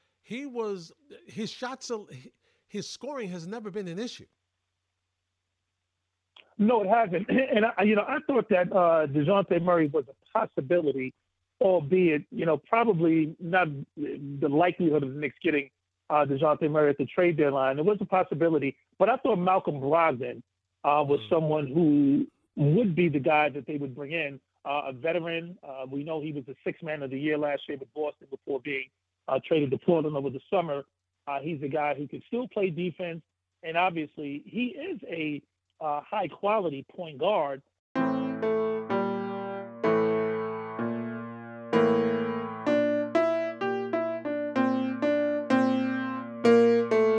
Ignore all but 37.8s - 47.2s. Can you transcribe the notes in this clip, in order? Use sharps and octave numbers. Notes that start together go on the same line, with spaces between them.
A2 E3 C4
A3
A#2 G3
A2 E3 A3
A#2
A2 E3 A#3
A#2 D4
E4
A#2 G4
E4
D4
A#2 C4
D4
A#2 C4
A#2 A#3
A3